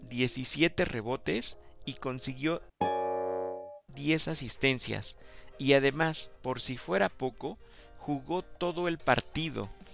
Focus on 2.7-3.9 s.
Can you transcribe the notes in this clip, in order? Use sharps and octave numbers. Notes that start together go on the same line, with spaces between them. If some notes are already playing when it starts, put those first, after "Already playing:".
F#2 D5 G#5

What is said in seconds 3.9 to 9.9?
10 asistencias, y además, por si fuera poco, jugó todo el partido,